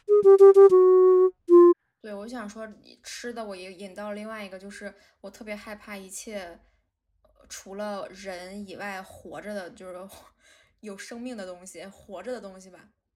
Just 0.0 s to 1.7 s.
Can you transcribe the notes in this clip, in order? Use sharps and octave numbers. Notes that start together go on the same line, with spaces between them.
G#4
G4
G4
G4
F#4
F4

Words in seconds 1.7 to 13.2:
对，我想说吃的，我也引到另外一个，就是我特别害怕一切除了人以外活着的，就是有生命的东西，活着的东西吧，